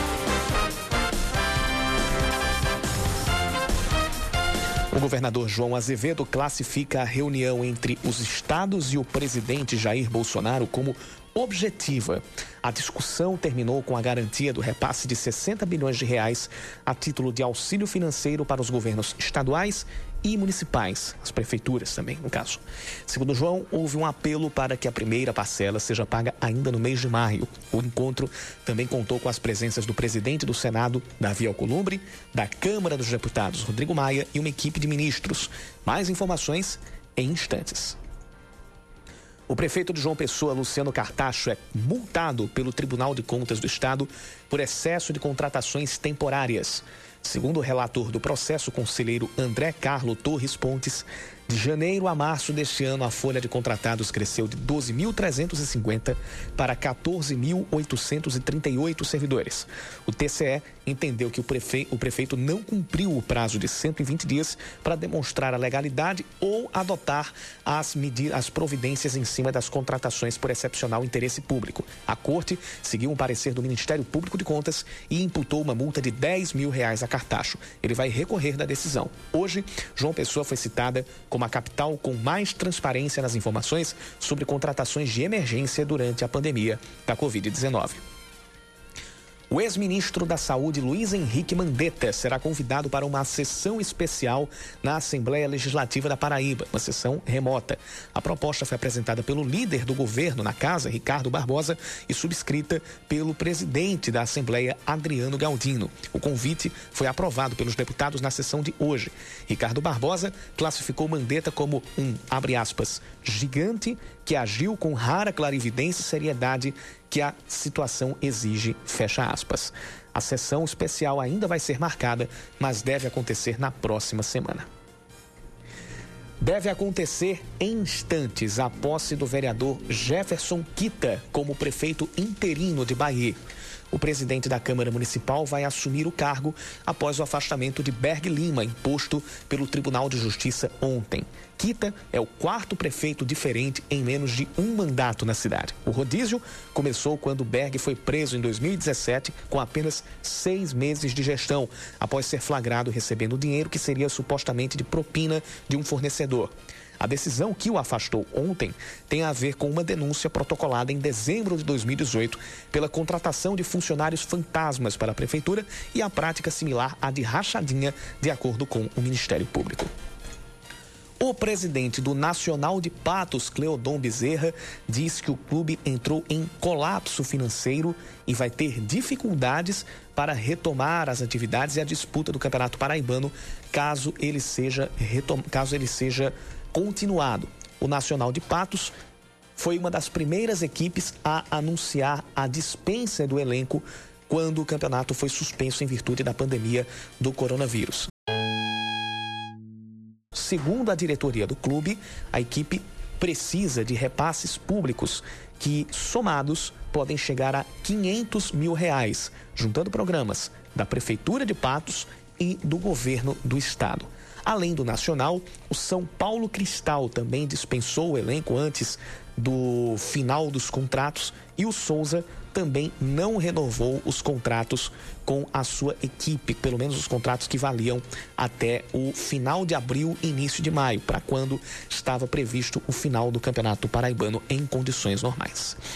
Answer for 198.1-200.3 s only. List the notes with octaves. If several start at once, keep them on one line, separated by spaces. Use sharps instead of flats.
A2 G#5